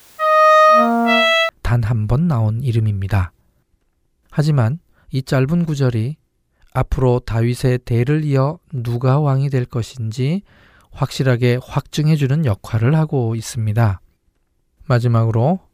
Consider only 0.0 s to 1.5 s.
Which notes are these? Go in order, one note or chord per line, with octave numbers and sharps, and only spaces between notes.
D#5
A#3
E5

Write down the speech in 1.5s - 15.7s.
단한번 나온 이름입니다. 하지만 이 짧은 구절이 앞으로 다윗의 대를 이어 누가 왕이 될 것인지 확실하게 확증해주는 역할을 하고 있습니다. 마지막으로